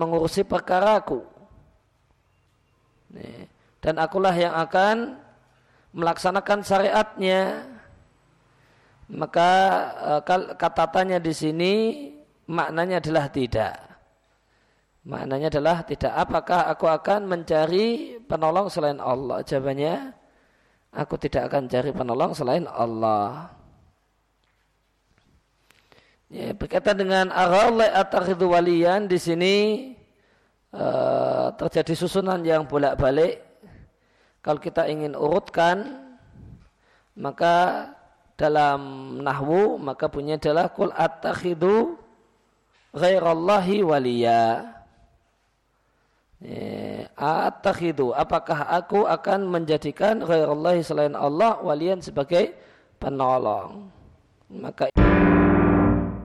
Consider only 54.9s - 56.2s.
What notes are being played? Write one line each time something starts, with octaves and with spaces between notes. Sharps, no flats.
A#1 G2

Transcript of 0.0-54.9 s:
mengurusi perkaraku dan akulah yang akan melaksanakan syariatnya maka eh, kata tanya di sini maknanya adalah tidak maknanya adalah tidak apakah aku akan mencari penolong selain Allah jawabannya Aku tidak akan cari penolong selain Allah. Ya, berkaitan dengan aralai atakhidu waliyan di sini uh, terjadi susunan yang bolak-balik. Kalau kita ingin urutkan, maka dalam nahwu maka punya adalah kul atakhidu ghairallahi waliya. Ya, Atakhidu, apakah aku akan menjadikan ghairullah selain Allah walian sebagai penolong? Maka